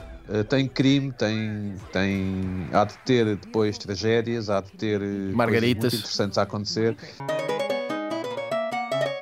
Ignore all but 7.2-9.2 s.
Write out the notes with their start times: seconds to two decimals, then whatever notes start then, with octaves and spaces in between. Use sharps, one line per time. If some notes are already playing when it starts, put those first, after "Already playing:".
Already playing: C#3
7.29 D#3 D#5
7.39 C#5
7.48 G#3 B4
7.59 C#5
7.69 B3 C#5
7.89 G#3 D#4
8.10 A#2 E4
8.24 B4
8.31 A#3
8.37 C#5
8.51 A#3 E5
8.71 A#3 F#5
8.91 C#3 E5
9.01 D#5
9.06 C#5